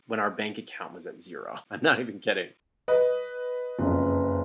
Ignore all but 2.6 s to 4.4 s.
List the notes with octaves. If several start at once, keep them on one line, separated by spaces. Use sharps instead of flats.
B4 D#5
F#1 F2 C#3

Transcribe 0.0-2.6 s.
when our bank account was at zero. I'm not even kidding.